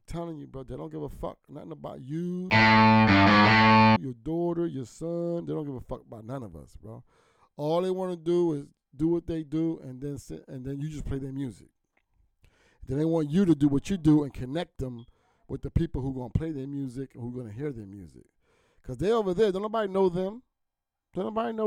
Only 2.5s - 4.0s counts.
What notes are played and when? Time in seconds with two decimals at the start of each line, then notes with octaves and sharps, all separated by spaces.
2.52 A2
3.08 G2
3.27 G#2
3.44 A2